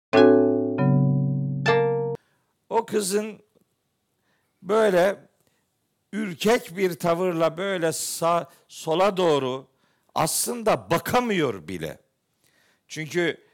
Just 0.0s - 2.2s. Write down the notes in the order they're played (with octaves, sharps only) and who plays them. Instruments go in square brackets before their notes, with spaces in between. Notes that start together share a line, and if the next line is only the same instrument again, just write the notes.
[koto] A2 G#5 [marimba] C4 D4 F#4
[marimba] C#3 F#3 B3
[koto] A#3 A5